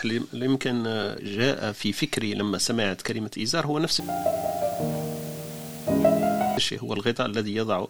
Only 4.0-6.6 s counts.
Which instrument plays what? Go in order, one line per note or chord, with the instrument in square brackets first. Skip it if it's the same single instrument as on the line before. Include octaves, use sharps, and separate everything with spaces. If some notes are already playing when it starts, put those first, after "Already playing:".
Already playing: [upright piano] F2 D3 F3 G5
F5
E5
D#5
D5
D#2 D#3
C#2 C#3 E3 D#5
E5
F5
F#5